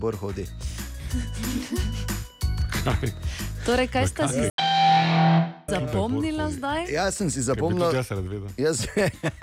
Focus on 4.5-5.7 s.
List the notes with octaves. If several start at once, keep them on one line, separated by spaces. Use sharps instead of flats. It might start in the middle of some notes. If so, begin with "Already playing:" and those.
E2 G5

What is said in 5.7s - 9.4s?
zapomnila zdaj? Jaz sem si bi zapomnil, jaz rad vedel. jaz,